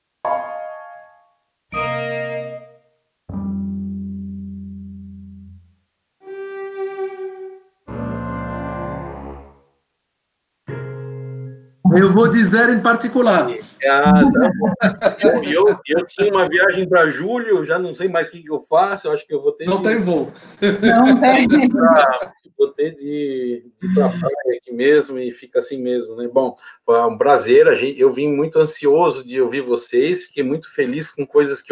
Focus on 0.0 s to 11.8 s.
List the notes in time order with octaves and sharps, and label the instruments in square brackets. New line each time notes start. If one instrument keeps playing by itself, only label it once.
[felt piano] D#5 F5 G#5 A5 C#6
[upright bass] C3 [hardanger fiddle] A#3 A#4 [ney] D#5 [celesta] D#6 D7
[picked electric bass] F2 G3
[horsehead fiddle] G4
[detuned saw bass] C#2 [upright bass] A#2 F3 [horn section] D4 C5
[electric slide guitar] C3 F#4 G#4 A#4 C5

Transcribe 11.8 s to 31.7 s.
Eu vou dizer em particular. Ah, tá eu, eu tinha uma viagem para julho, já não sei mais o que, eu faço, eu acho que eu vou ter. Não de, tem voo. Não tem. vou ter de, de ir para praia aqui mesmo e fica assim mesmo, né? Bom, foi um prazer. A gente, eu vim muito ansioso de ouvir vocês, fiquei muito feliz com coisas que